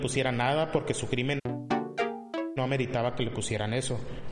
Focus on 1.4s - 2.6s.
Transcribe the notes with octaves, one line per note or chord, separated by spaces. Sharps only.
B2 D3
D3 F3 A#3 F#4 G4 D5
A#3 G4 G#4 A#4 F5 G5
E4 C#5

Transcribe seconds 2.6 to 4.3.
no ameritaba que le pusieran eso.